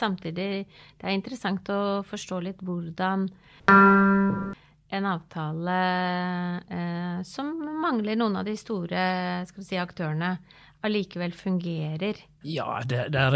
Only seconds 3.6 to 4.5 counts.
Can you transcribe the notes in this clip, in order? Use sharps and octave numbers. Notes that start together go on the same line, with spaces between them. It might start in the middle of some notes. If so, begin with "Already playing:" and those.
G3